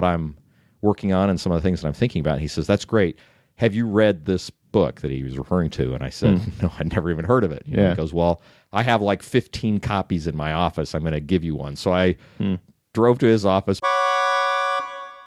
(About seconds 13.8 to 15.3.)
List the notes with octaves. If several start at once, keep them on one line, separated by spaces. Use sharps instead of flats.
C#5 F#5 B5 C#6 D6